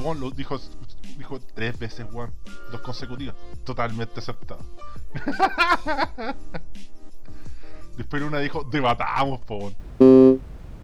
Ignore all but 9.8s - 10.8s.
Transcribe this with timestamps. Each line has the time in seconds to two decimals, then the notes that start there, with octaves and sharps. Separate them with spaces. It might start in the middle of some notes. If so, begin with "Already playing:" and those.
10.00 C3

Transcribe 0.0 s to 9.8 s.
lo dijo, dijo tres veces, weón. Dos consecutivas. Totalmente aceptado. Después una dijo, debatamos, po.